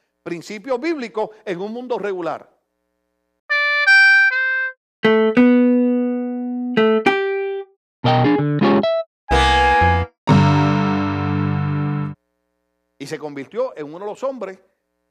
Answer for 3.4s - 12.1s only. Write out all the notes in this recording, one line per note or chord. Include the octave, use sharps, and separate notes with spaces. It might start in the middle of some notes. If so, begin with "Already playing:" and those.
D5
G5
C5
A3
B3
A3
G4
B2 A#4 D#5 E5 G5
D4 G#4
D3
G#3 C#4 F4 G4 G#4 C#5
E5
C2 A#3 B3 E4 G#5
F2
G2 D3 A#5